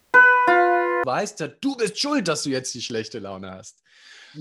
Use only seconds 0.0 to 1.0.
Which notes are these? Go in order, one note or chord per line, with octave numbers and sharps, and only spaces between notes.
B4
F4